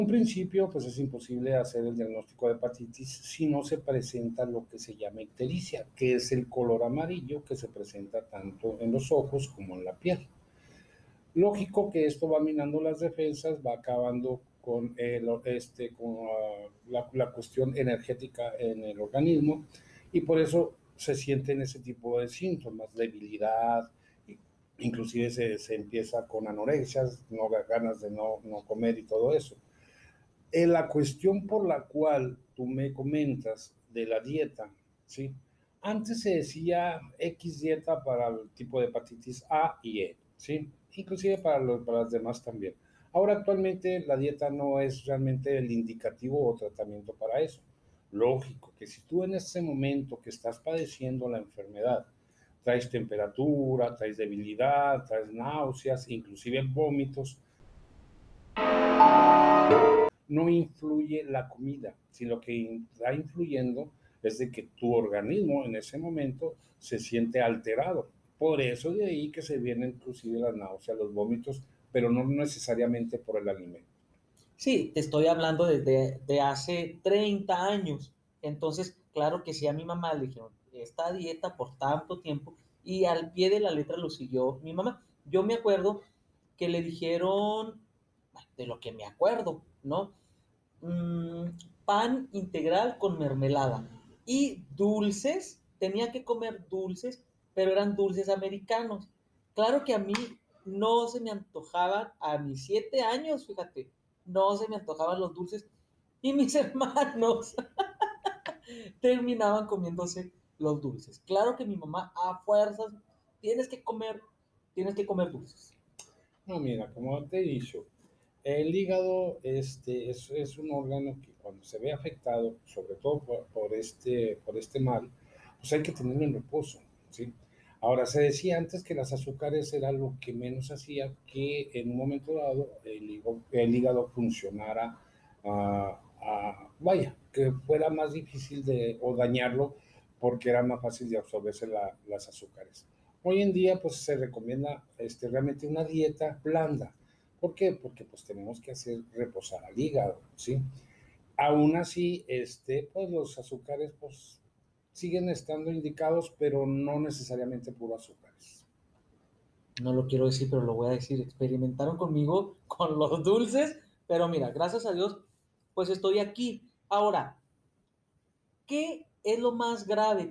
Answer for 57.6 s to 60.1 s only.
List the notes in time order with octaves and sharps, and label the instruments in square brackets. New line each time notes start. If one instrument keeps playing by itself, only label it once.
[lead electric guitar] A3 C4 [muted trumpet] D#5
[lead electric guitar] D3 F#3 [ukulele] A5
[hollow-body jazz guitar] A4 A#4 F5 [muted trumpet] B5